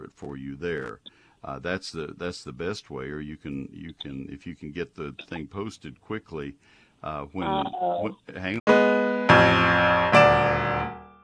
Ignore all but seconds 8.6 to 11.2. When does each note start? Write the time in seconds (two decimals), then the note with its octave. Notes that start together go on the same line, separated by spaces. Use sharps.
8.67 G#3 B3
9.29 A1 F2
10.12 D#1 D2 D5 D7 E7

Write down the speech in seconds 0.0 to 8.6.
it for you there. Uh, that's the that's the best way. Or you can you can if you can get the thing posted quickly. Uh, when, when hang